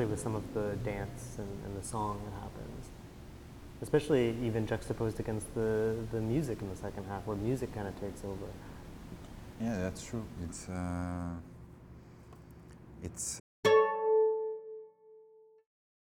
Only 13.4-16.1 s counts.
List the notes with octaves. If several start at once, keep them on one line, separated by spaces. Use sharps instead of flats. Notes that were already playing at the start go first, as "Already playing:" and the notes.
A4 C#5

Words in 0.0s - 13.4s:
with some of the dance and, and the song that happens. Especially even juxtaposed against the, the music in the second half, where music kind of takes over. Yeah, that's true. It's uh, it's